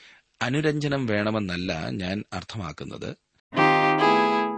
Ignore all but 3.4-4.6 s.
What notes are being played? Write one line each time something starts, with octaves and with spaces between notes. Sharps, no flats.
D#3 C4 D#4 F4 G4
A3 B3 E4 G#4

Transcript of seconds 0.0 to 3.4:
അനുരഞ്ജനം വേണമെന്നല്ല ഞാൻ അർത്ഥമാക്കുന്നത്.